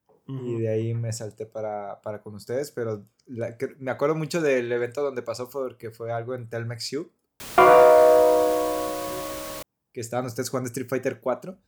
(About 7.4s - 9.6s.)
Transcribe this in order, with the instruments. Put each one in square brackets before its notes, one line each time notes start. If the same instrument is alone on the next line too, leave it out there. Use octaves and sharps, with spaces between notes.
[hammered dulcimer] D#4 B4 C#5 [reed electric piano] F#4 F5 D6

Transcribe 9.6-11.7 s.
que estaban ustedes jugando Street Fighter 4.